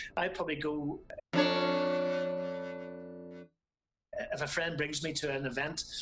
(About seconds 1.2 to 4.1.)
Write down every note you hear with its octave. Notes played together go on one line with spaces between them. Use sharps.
F2 D4 C#5